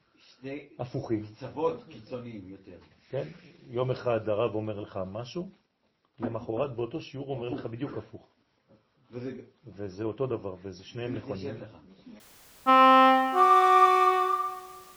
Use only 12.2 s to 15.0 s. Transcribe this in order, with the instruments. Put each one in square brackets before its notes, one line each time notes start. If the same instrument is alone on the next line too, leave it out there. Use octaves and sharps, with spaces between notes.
[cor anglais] C4
[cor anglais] F#4 [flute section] D6